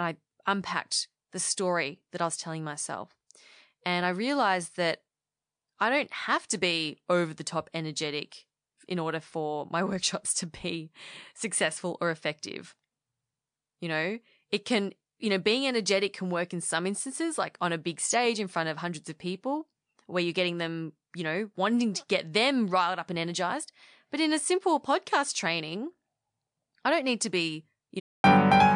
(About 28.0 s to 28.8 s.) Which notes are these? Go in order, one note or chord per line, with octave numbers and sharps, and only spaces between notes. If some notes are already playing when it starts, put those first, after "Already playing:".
G2 D3 F#3 B3 G5
G5
G#5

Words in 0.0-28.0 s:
and I unpacked the story that I was telling myself. And I realized that I don't have to be over the top energetic in order for my workshops to be successful or effective. You know, it can, you know, being energetic can work in some instances, like on a big stage in front of hundreds of people where you're getting them, you know, wanting to get them riled up and energized. But in a simple podcast training, I don't need to be, you